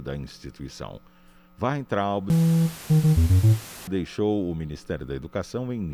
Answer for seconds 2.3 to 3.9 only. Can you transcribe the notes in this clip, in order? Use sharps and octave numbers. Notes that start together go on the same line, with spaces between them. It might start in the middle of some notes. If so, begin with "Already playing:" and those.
Already playing: E3
D#3
D#3
E2
F#2
A2